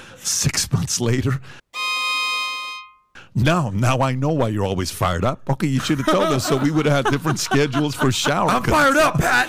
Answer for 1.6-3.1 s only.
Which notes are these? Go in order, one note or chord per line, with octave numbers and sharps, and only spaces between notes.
C6 D#6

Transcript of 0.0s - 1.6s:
six months later,